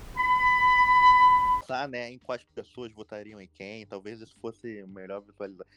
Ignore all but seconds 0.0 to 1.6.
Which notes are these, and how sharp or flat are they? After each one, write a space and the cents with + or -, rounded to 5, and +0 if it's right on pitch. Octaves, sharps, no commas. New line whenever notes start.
B5 +20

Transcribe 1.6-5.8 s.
Pensar, né, em quais pessoas votariam em quem. Talvez isso fosse melhor visualizar.